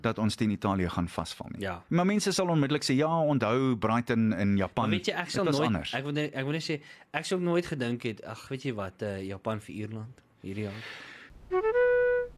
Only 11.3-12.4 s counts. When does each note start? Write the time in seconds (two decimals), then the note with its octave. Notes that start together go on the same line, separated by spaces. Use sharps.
11.51 F#4
11.62 A4
11.73 B4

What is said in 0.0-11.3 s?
dat ons teen Italië gaan vasval nie. Ja. Maar mense sal onmiddellik sê ja, onthou Brighton in Japan. Maar weet jy ek sal nooit anders. ek wil ek wil net sê ek sou nooit gedink het ag weet jy wat uh, Japan vir Ierland hierdie jaar.